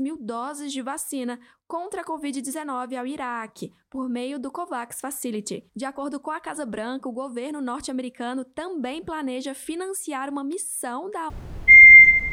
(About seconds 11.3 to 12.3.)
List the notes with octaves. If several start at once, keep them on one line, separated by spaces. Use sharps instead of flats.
C7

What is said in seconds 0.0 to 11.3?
mil doses de vacina contra a Covid-19 ao Iraque, por meio do COVAX Facility. De acordo com a Casa Branca, o governo norte-americano também planeja financiar uma missão da